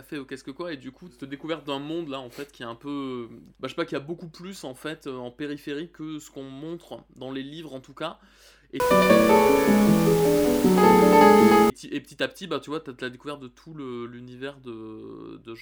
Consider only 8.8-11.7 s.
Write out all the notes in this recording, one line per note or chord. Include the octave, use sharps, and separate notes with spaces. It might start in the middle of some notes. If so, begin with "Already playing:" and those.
Already playing: B4
F#3 D5
D5
A2 C#5
G#4 A4
C#4
G#3
E3
G#4
D4
B3
F#3
G#4
A2 A4
D4
A4
G#3 G#4
A2
G#4